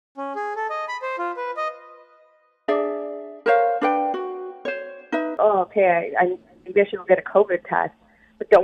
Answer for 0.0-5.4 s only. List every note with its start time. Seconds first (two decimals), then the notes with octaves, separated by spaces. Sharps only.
0.17 C#4
0.35 G#4
0.56 A4
0.70 D#5
0.88 B5
1.02 C5
1.19 F4
1.37 B4
1.57 D#5
2.68 D4 G#4 D5 E5
3.46 A#4 C5 C#5 F5
3.81 D4 B4 G5
4.14 F#4
4.65 C5 C#5
5.12 D#4 B4 E5